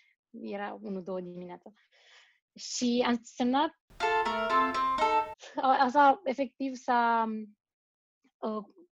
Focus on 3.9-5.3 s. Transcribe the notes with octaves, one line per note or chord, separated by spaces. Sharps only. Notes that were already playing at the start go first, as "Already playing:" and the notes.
F4 A4
A3 A#4
C4 F4 A4
C4
D#4 A4